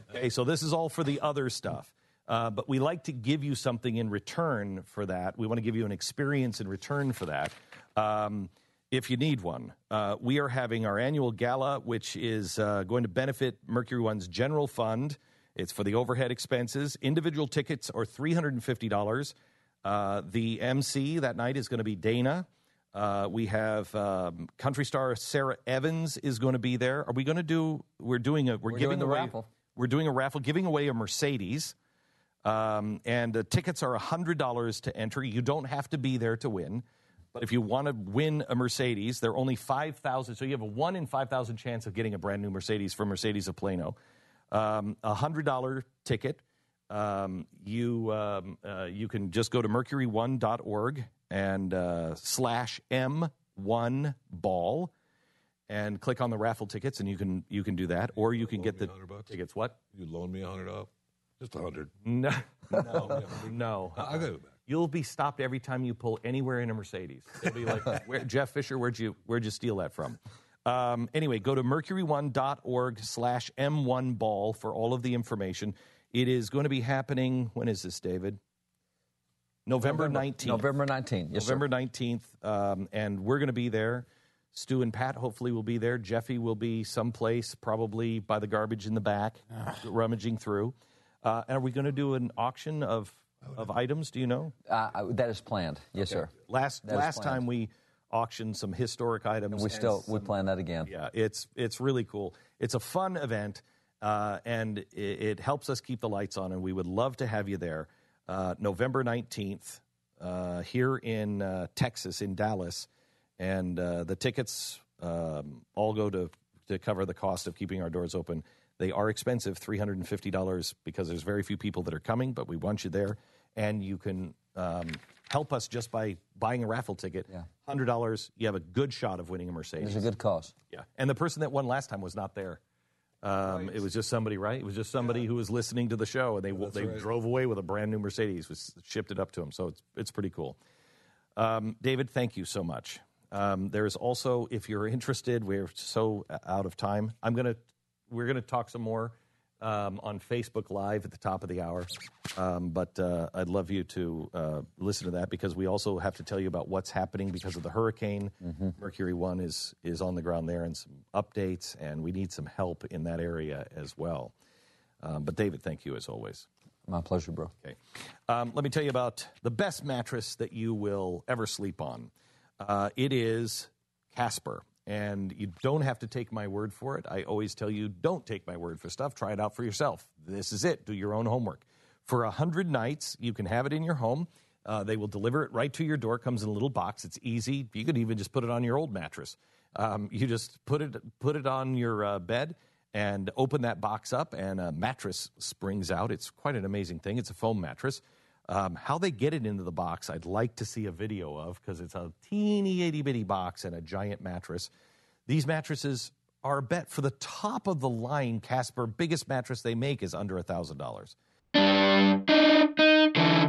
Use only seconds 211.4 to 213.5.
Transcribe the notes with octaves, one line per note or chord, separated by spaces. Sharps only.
G2 D4
D4 D#4
D#4
D3 E3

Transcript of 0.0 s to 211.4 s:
Okay, so this is all for the other stuff. Uh, but we like to give you something in return for that. We want to give you an experience in return for that. Um, if you need one, uh, we are having our annual gala, which is uh, going to benefit Mercury One's general fund. It's for the overhead expenses. Individual tickets are three hundred and fifty dollars. Uh, the MC that night is going to be Dana. Uh, we have um, country star Sara Evans is going to be there. Are we going to do? We're doing a. We're, We're giving away, raffle. We're doing a raffle, giving away a Mercedes. Um, and the tickets are $100 to enter. You don't have to be there to win. But if you want to win a Mercedes, they're only 5,000. So you have a 1 in 5,000 chance of getting a brand new Mercedes from Mercedes of Plano. Um, a $100 ticket. Um, you, um, uh, you can just go to mercury1.org and uh, slash M1 ball and click on the raffle tickets, and you can, you can do that. Or you can get the tickets. What? You loan me a hundred up, just a hundred. No, no, no. I got it back. You'll be stopped every time you pull anywhere in a Mercedes. They'll be like, Where, Jeff Fisher, where'd you, where'd you steal that from? Um, anyway, go to mercury1.org slash M1ball for all of the information. It is going to be happening, when is this, David? November, 19th. November 19th. Yes, sir. November 19th. Um, and we're going to be there. Stu and Pat hopefully will be there. Jeffy will be someplace, probably by the garbage in the back, rummaging through. Uh, are we going to do an auction of, of items? Do you know? Uh, that is planned. Yes, Okay. sir. Last That last time we auctioned some historic items. And we still we plan that again. Yeah, it's it's really cool. It's a fun event, uh, and it, it helps us keep the lights on. And we would love to have you there, uh, November nineteenth, uh, here in uh, Texas, in Dallas, and uh, the tickets um, all go to to cover the cost of keeping our doors open. They are expensive, three hundred and fifty dollars, because there's very few people that are coming, but we want you there, and you can. Um, help us just by buying a raffle ticket. Yeah. Hundred dollars, you have a good shot of winning a Mercedes. It's a good cause. Yeah, and the person that won last time was not there. Um, It was just somebody, right? It was just somebody who was listening to the show, and they they right. drove away with a brand new Mercedes, was shipped it up to him. So it's it's pretty cool. Um, David, thank you so much. Um, there is also, if you're interested, we're so out of time. I'm gonna we're gonna talk some more um, on Facebook Live at the top of the hour. Um, but uh, I'd love you to uh, listen to that because we also have to tell you about what's happening because of the hurricane. Mercury One is is on the ground there, and some updates, and we need some help in that area as well. Um, but David, thank you as always. My pleasure, bro. Okay. Um, let me tell you about the best mattress that you will ever sleep on. Uh, it is Casper. And you don't have to take my word for it. I always tell you, don't take my word for stuff. Try it out for yourself. This is it. Do your own homework. For a hundred nights, you can have it in your home. Uh, they will deliver it right to your door. Comes in a little box. It's easy. You could even just put it on your old mattress. Um, you just put it put it on your uh, bed and open that box up, and a mattress springs out. It's quite an amazing thing. It's a foam mattress. Um, how they get it into the box, I'd like to see a video of because it's a teeny itty bitty box and a giant mattress. These mattresses are a bet for the top of the line Casper. Biggest mattress they make is under $1,000.